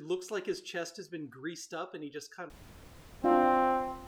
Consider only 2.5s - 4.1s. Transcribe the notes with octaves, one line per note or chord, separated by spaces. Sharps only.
C4 D4 F4 F5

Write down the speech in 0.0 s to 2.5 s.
looks like his chest has been greased up and he just kind